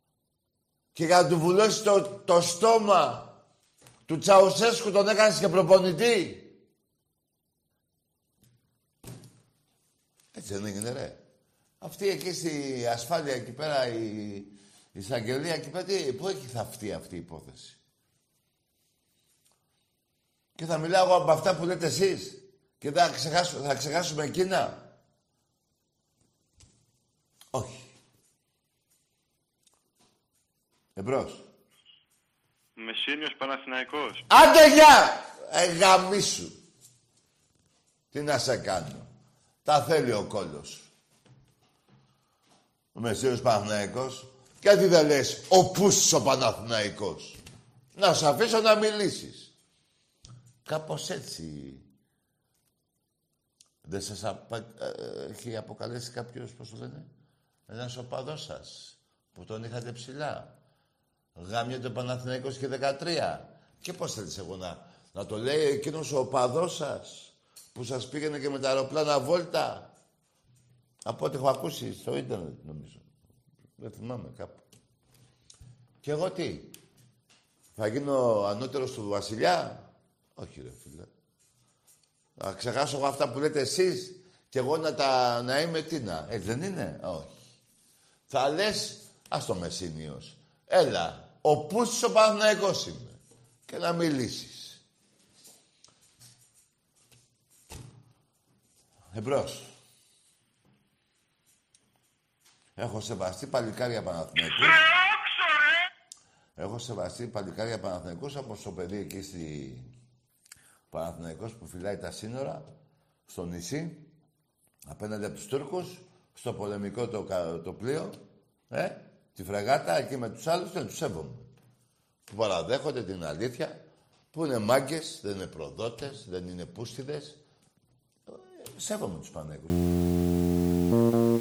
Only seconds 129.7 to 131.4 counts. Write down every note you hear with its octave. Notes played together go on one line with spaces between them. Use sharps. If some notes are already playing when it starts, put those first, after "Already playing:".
Already playing: F2
A#2
A#2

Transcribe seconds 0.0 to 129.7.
και για να του βουλώσει το, το στόμα του Τσαουσέσκου τον έκανες και προπονητή. Έτσι δεν έγινε ρε. Αυτή εκεί στη ασφάλεια εκεί πέρα η, η εισαγγελία εκεί πέρα τι- πού έχει θαυτεί αυτή η υπόθεση; Και θα μιλάω εγώ από αυτά που λέτε εσείς και θα, ξεχάσω, θα ξεχάσουμε εκείνα; Όχι. Εμπρός. Μεσίνιος Παναθηναϊκός. Άντε γεια! Ε, γαμίσου. Τι να σε κάνω. Τα θέλει ο κόλλος σου. Ο Μεσσίος Παναθηναϊκός. Και τι δεν λες, ο Πούσης ο Παναθηναϊκός. Να σου αφήσω να μιλήσεις. Κάπως έτσι. Δεν σας απα... ε, έχει αποκαλέσει κάποιος, πώς το λένε, ένας οπαδός σας, που τον είχατε ψηλά. Γάμια το Παναθηναϊκός και 13. Και πώς θέλεις εγώ να, να το λέει εκείνος ο οπαδός σας, που σας πήγαινε και με τα αεροπλάνα βόλτα; Από ό,τι έχω ακούσει στο ίντερνετ, νομίζω. Δεν θυμάμαι κάπου. Και εγώ τι, θα γίνω ανώτερος του βασιλιά; Όχι ρε φίλε. Θα ξεχάσω εγώ αυτά που λέτε εσείς και εγώ να, τα, να είμαι τι να. Ε, δεν είναι; Όχι. Θα λες, ας το Μεσίνιος. Έλα, ο Πούστης ο Παναθηναϊκός είμαι. Και να μιλήσεις. Εμπρός. Έχω σεβαστεί παλικάρια Παναθηναϊκούς. Έχω σεβαστεί παλικάρια Παναθηναϊκούς όπως το παιδί εκεί στη Παναθηναϊκός που φυλάει τα σύνορα στο νησί απέναντι από τους Τούρκους στο πολεμικό το, κα- το πλοίο ε, τη φρεγάτα εκεί με τους άλλους δεν τους σέβομαι που παραδέχονται την αλήθεια που είναι μάγκες, δεν είναι προδότες, δεν είναι πούστιδες Σέβομαι τους Πανέκους.